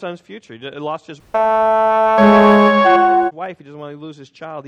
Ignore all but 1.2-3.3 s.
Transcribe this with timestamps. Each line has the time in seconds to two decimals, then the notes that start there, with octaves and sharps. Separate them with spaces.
1.35 A3
2.18 G#3 C#5
2.85 F4 F#5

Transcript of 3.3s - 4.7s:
wife. He doesn't want to lose his child